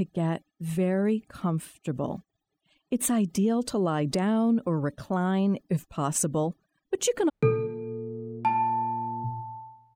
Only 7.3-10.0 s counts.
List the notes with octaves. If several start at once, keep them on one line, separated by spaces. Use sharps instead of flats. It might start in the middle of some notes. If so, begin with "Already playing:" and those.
A#2 A4
A5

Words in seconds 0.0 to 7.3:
get very comfortable. It's ideal to lie down or recline if possible, but you can